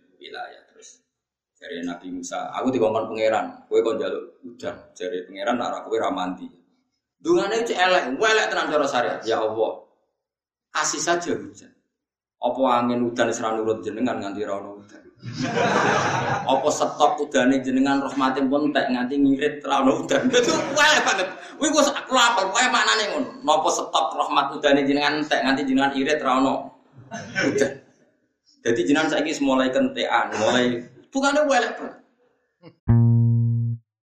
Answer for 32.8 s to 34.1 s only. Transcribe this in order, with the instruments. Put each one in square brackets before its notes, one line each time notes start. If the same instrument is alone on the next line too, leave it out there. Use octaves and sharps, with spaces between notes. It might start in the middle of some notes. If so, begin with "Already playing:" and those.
[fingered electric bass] A#2